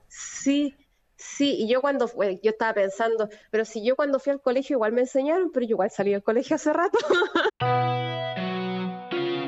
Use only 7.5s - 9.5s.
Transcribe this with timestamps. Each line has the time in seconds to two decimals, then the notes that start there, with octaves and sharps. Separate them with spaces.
7.61 B2 B3 E5 B5
8.37 F#3 F#4
9.12 C#4 F4 F5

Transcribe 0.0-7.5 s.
Sí, Sí, y yo cuando fue, yo estaba pensando, pero si yo cuando fui al colegio igual me enseñaron, pero yo igual salí del colegio hace rato,